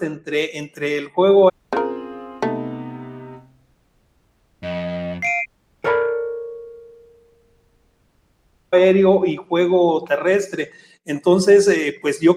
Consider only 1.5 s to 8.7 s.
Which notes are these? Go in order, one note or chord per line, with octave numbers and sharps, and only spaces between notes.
C#3 C4 F4 G#4 A#4
C3 A3 B3 D#4
F2 D#5
F5 C7 D7 D#7
A4 A#4 C#5 D5 F#5 B5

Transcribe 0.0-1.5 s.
entre, entre el juego